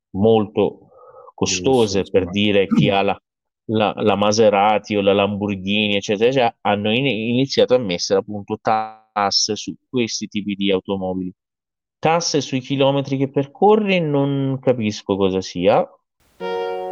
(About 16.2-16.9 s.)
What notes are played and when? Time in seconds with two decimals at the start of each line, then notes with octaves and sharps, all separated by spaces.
16.41 F#3 A#4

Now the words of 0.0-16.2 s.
molto costose per dire chi ha la, la, la, Maserati o la Lamborghini, eccetera, eccetera, hanno in, iniziato a mettere appunto tasse su questi tipi di automobili. Tasse sui chilometri che percorri non capisco cosa sia,